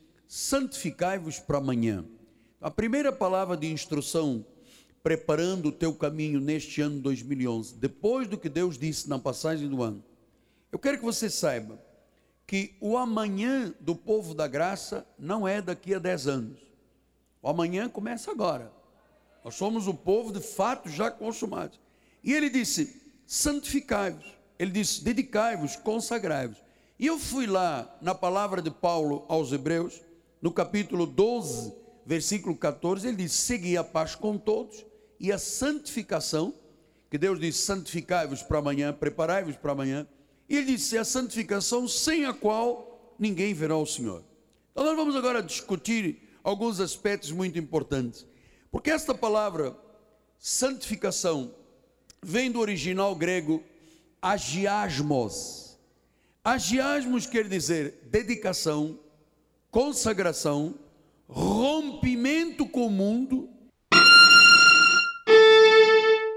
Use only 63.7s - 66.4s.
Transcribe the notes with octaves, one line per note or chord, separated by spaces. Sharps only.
F6
A4